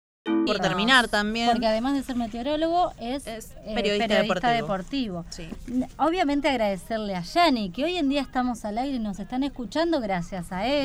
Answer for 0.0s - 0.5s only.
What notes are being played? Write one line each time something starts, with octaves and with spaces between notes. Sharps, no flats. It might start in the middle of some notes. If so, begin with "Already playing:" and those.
A3 C4 E4 A4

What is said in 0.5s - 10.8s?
por terminar también. Porque además de ser meteorólogo, es, eh, periodista deportivo. deportivo. N- Obviamente agradecerle a Yani, que hoy en día estamos al aire y nos están escuchando gracias a ella.